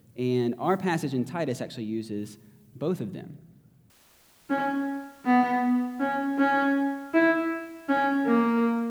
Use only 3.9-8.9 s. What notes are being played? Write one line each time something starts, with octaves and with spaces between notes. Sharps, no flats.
C#4
B3
C#4
C#4
E4
C#4
A#3